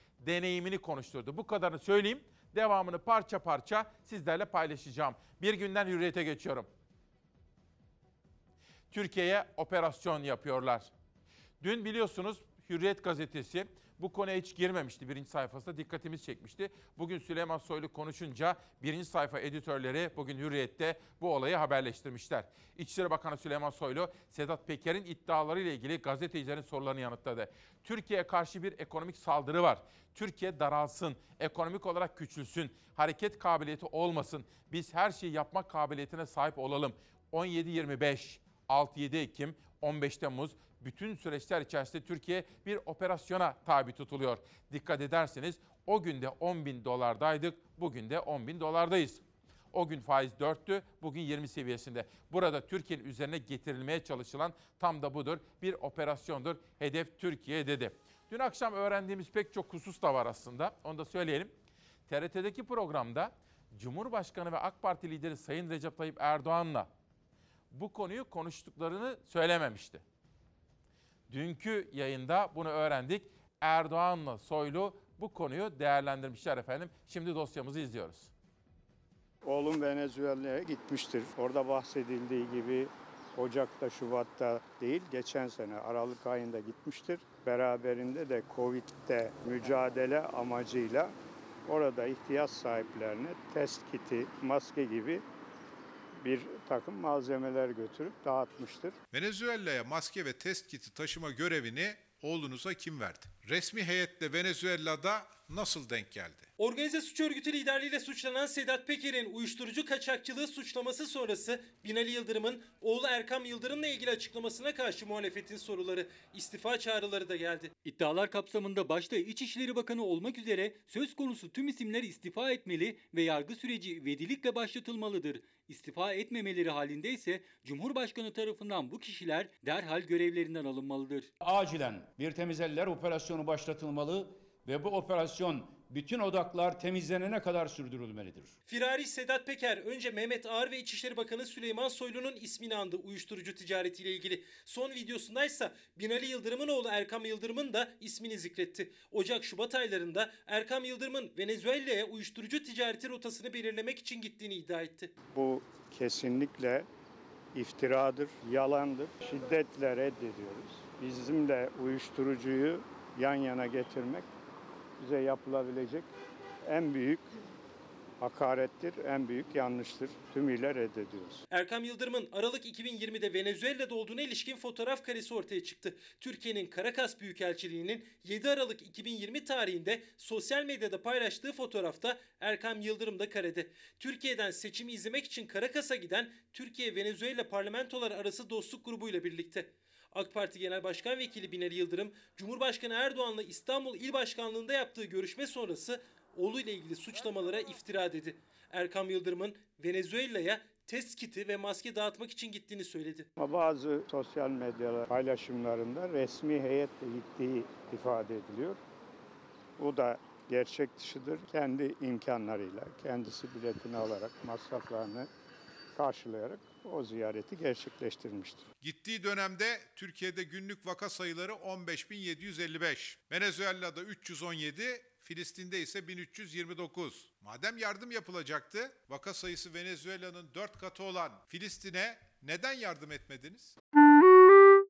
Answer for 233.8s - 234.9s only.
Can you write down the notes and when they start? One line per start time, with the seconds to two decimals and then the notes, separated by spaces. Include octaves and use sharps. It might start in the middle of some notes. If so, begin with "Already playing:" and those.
233.96 D4
234.22 F#4
234.48 G4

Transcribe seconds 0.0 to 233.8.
Deneyimini konuşturdu. Bu kadarını söyleyeyim. Devamını parça parça sizlerle paylaşacağım. Bir günden hürriyete geçiyorum. Türkiye'ye operasyon yapıyorlar. Dün biliyorsunuz Hürriyet gazetesi bu konuya hiç girmemişti. Birinci sayfasında dikkatimiz çekmişti. Bugün Süleyman Soylu konuşunca birinci sayfa editörleri bugün Hürriyet'te bu olayı haberleştirmişler. İçişleri Bakanı Süleyman Soylu, Sedat Peker'in iddialarıyla ilgili gazetecilerin sorularını yanıtladı. Türkiye'ye karşı bir ekonomik saldırı var. Türkiye daralsın, ekonomik olarak küçülsün, hareket kabiliyeti olmasın. Biz her şeyi yapmak kabiliyetine sahip olalım. 17-25 6-7 Ekim, 15 Temmuz bütün süreçler içerisinde Türkiye bir operasyona tabi tutuluyor. Dikkat ederseniz o günde 10 bin dolardaydık, bugün de 10 bin dolardayız. O gün faiz 4'tü, bugün 20 seviyesinde. Burada Türkiye'nin üzerine getirilmeye çalışılan tam da budur. Bir operasyondur. Hedef Türkiye dedi. Dün akşam öğrendiğimiz pek çok husus da var aslında. Onu da söyleyelim. TRT'deki programda Cumhurbaşkanı ve AK Parti lideri Sayın Recep Tayyip Erdoğan'la bu konuyu konuştuklarını söylememişti. Dünkü yayında bunu öğrendik. Erdoğan'la Soylu bu konuyu değerlendirmişler efendim. Şimdi dosyamızı izliyoruz. Oğlum Venezuela'ya gitmiştir. Orada bahsedildiği gibi Ocak'ta, Şubat'ta değil, geçen sene Aralık ayında gitmiştir. Beraberinde de Covid'de mücadele amacıyla orada ihtiyaç sahiplerine test kiti, maske gibi bir takım malzemeler götürüp dağıtmıştır. Venezuela'ya maske ve test kiti taşıma görevini oğlunuza kim verdi? resmi heyetle Venezuela'da nasıl denk geldi? Organize suç örgütü liderliğiyle suçlanan Sedat Peker'in uyuşturucu kaçakçılığı suçlaması sonrası Binali Yıldırım'ın oğlu Erkam Yıldırım'la ilgili açıklamasına karşı muhalefetin soruları, istifa çağrıları da geldi. İddialar kapsamında başta İçişleri Bakanı olmak üzere söz konusu tüm isimler istifa etmeli ve yargı süreci vedilikle başlatılmalıdır. İstifa etmemeleri halinde ise Cumhurbaşkanı tarafından bu kişiler derhal görevlerinden alınmalıdır. Acilen bir temiz eller operasyonu başlatılmalı ve bu operasyon bütün odaklar temizlenene kadar sürdürülmelidir. Firari Sedat Peker önce Mehmet Ağar ve İçişleri Bakanı Süleyman Soylu'nun ismini andı uyuşturucu ticaretiyle ilgili. Son videosundaysa Binali Yıldırım'ın oğlu Erkam Yıldırım'ın da ismini zikretti. Ocak-Şubat aylarında Erkam Yıldırım'ın Venezuela'ya uyuşturucu ticareti rotasını belirlemek için gittiğini iddia etti. Bu kesinlikle iftiradır, yalandır. Şiddetle reddediyoruz. Bizimle uyuşturucuyu yan yana getirmek bize yapılabilecek en büyük hakarettir, en büyük yanlıştır. Tümüyle reddediyoruz. Erkam Yıldırım'ın Aralık 2020'de Venezuela'da olduğuna ilişkin fotoğraf karesi ortaya çıktı. Türkiye'nin Caracas Büyükelçiliği'nin 7 Aralık 2020 tarihinde sosyal medyada paylaştığı fotoğrafta Erkam Yıldırım da karede. Türkiye'den seçimi izlemek için Caracas'a giden Türkiye-Venezuela parlamentolar arası dostluk grubuyla birlikte. AK Parti Genel Başkan Vekili Binali Yıldırım, Cumhurbaşkanı Erdoğan'la İstanbul İl Başkanlığı'nda yaptığı görüşme sonrası oğluyla ilgili suçlamalara iftira dedi. Erkam Yıldırım'ın Venezuela'ya test kiti ve maske dağıtmak için gittiğini söyledi. Ama bazı sosyal medya paylaşımlarında resmi heyetle gittiği ifade ediliyor. Bu da gerçek dışıdır. Kendi imkanlarıyla, kendisi biletini alarak, masraflarını karşılayarak o ziyareti gerçekleştirmiştir. Gittiği dönemde Türkiye'de günlük vaka sayıları 15.755, Venezuela'da 317, Filistin'de ise 1329. Madem yardım yapılacaktı, vaka sayısı Venezuela'nın 4 katı olan Filistin'e neden yardım etmediniz?